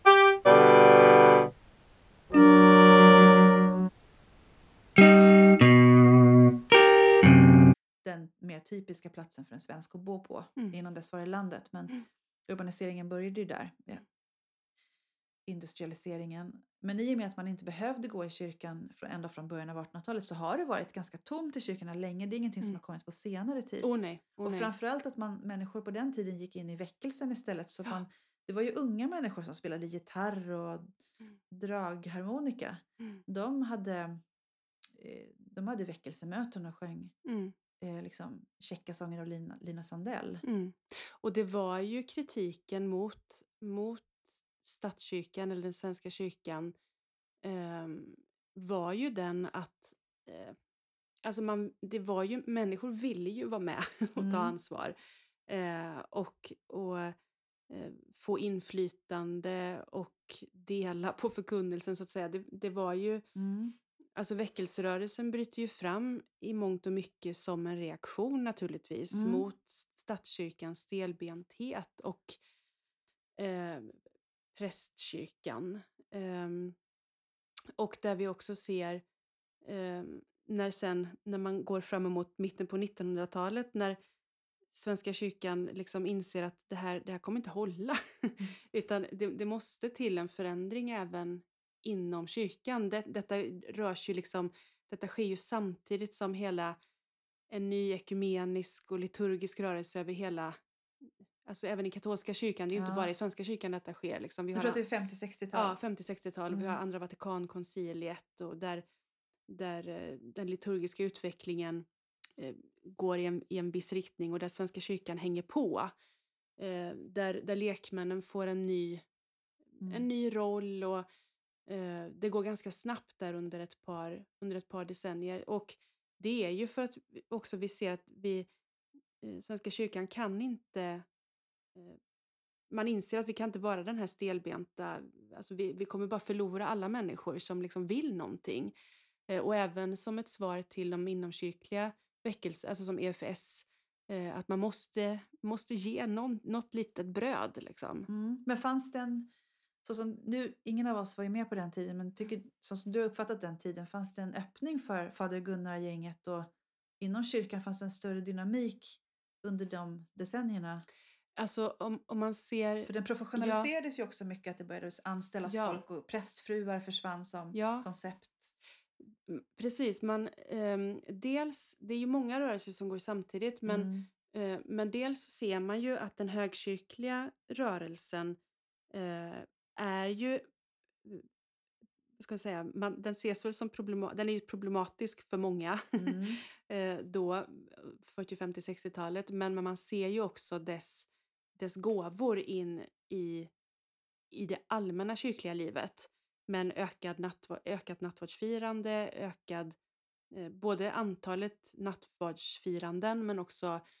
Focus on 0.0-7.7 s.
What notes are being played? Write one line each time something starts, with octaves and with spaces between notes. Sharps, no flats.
G4
B2 D3 G3 B4 D5
F#3 D4 A#4 D5
G3 D#4
B2
G4 A#4
F#2 C3